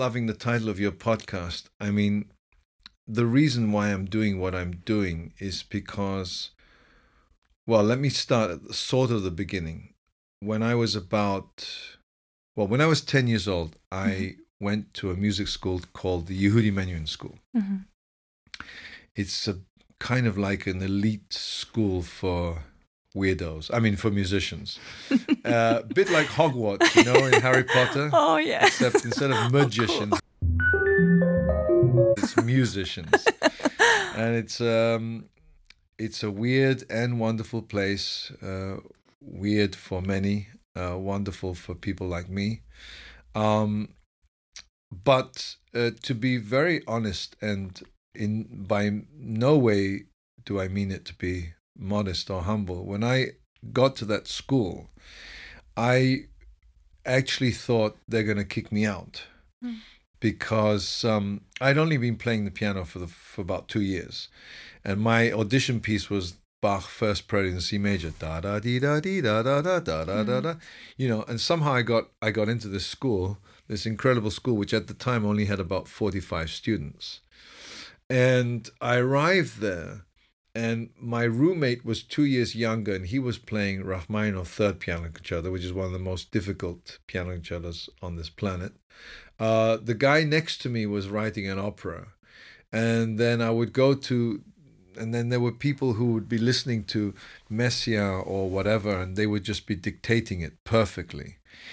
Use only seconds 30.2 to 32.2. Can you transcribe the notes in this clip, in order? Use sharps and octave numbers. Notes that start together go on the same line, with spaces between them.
E2
F#6
G4
A6
F3
C5
D2
D#5
F4
B2
C#5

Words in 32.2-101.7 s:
it's musicians. And it's um, it's a weird and wonderful place. Uh, weird for many, uh, wonderful for people like me. Um, but uh, to be very honest, and in by no way do I mean it to be modest or humble. When I got to that school, I actually thought they're going to kick me out Mm. because um, I'd only been playing the piano for the for about two years, and my audition piece was Bach First Prelude in C major, da da dee da dee da da da da da da da, you know. And somehow I got I got into this school, this incredible school, which at the time only had about forty five students, and I arrived there. And my roommate was two years younger, and he was playing Rachmaninoff third piano concerto, which is one of the most difficult piano concertos on this planet. Uh, the guy next to me was writing an opera, and then I would go to, and then there were people who would be listening to Messiaen or whatever, and they would just be dictating it perfectly.